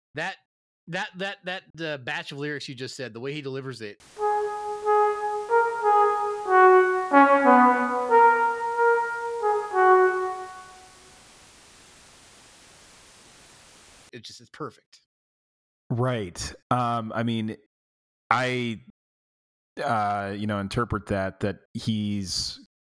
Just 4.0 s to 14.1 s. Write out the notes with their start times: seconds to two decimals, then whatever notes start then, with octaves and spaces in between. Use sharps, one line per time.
4.19 G#4
4.85 G#4
5.51 A#4
5.82 G#4
6.48 F#4
7.13 C#4
7.45 B3
8.11 A#4
8.76 A#4
9.42 G#4
9.74 F#4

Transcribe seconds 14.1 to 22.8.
it just is perfect Right. Um, I mean, I, uh, you know, interpret that that he's